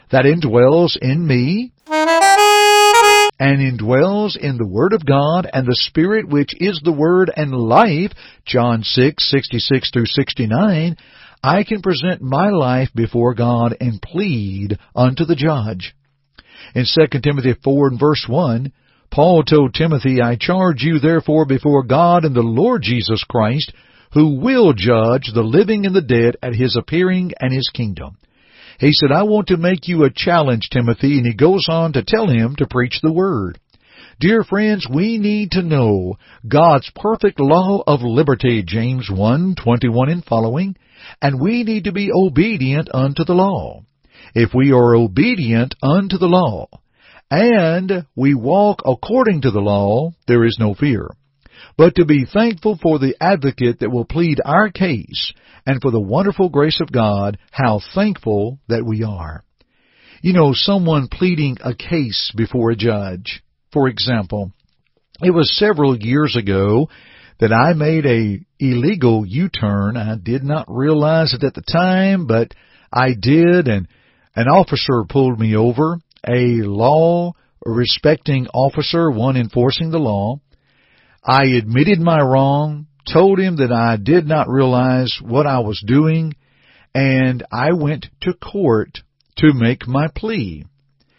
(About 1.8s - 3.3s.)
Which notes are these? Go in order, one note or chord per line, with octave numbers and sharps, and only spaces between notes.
D#4
E4
G4
G#4
A#4
G#4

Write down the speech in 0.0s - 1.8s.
that indwells in me,